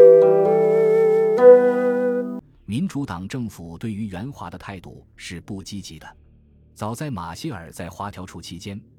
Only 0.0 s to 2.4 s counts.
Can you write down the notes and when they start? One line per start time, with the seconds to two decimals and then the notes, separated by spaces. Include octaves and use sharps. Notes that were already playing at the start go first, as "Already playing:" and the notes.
Already playing: E3 G4
0.21 G3
0.45 G3 A4
1.37 B3 B4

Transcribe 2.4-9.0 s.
民主党政府对于援华的态度是不积极的。早在马歇尔在华调处期间，